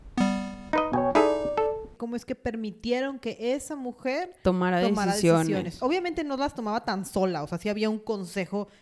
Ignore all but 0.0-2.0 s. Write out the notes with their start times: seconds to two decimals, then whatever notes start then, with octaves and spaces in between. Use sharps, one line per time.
0.18 G3 B3
0.73 D#4 B4 D#5
0.93 B2 C#5 G5 G#5
1.15 D#4 E4 G#4 A4 D5
1.57 A4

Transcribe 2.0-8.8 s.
cómo es que permitieron que esa mujer Tomara, tomara decisiones. decisiones. Obviamente no las tomaba tan sola, o sea, sí había un consejo